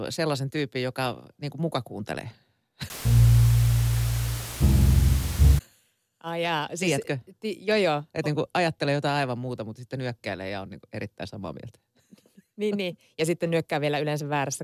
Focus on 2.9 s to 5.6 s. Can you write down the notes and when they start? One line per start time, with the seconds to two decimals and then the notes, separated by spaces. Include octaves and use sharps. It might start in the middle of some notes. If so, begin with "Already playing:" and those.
3.05 A#1
4.60 D#1 C2 F2 G#3
5.38 C#2 F#2 C#3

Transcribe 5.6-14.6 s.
Ai jaa, siis, Tiedätkö? Ti, joo, joo. Että niin kuin ajattelee jotain aivan muuta, mutta sitten nyökkäilee ja on niin kuin erittäin samaa mieltä. Niin, niin. Ja sitten nyökkää vielä yleensä väärässä